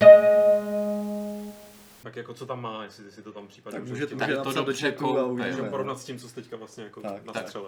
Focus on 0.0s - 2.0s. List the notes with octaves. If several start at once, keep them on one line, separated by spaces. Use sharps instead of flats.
G#3 D#5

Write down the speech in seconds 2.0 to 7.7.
tak jako co tam má, jestli si to tam případně Tak může může, Tak to dobře koupil. můžeme porovnat s tím, co jsi teďka vlastně jako Tak, Tak, nastřelil.